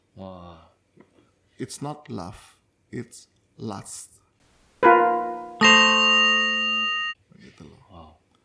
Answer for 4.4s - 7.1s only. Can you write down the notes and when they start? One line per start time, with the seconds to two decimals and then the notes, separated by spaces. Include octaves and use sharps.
4.83 F4 A#4 B4
5.61 A3 C5 D#6 A#6 F7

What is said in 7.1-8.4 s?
Gitu loh. Wow.